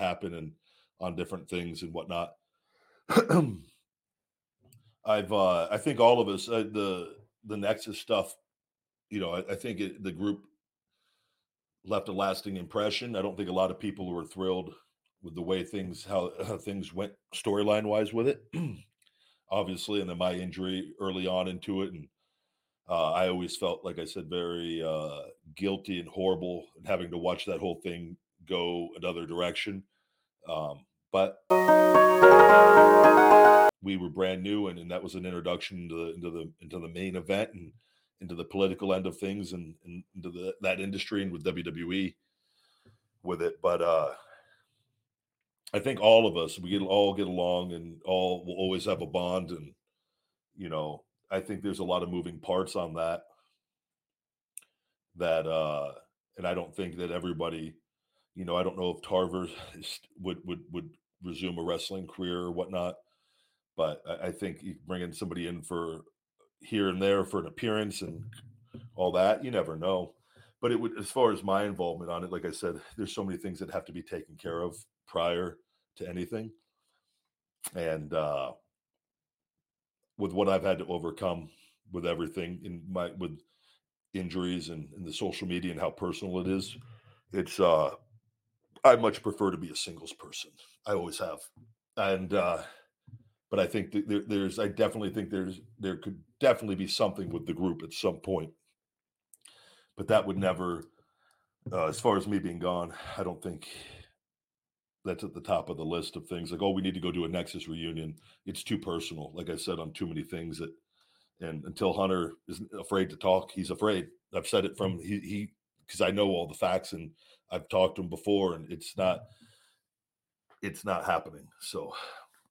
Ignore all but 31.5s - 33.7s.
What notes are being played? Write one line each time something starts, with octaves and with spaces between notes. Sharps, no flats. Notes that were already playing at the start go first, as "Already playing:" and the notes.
Already playing: F#3 D#5
D#4
D#4 C#5
F#3 A#4
G#4
A#4
G#3 G#4
D#4
D#4 G#4
F#5
G#3 G#5
F#5